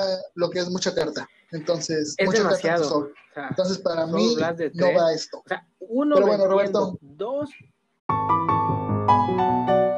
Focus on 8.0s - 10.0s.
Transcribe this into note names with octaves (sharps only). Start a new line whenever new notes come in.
G#1 A5 C#6
E3 B5 D6
G#1 A5 C#6
G#1
G#2
B1 G#5 B5
F#3
F#5 A5
B1
F#3 D5 F#5